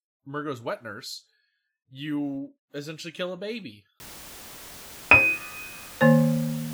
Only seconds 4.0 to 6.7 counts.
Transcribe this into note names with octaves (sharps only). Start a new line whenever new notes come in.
D#7
D#3 A#3 C5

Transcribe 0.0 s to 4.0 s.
Mergo's wet nurse, you essentially kill a baby,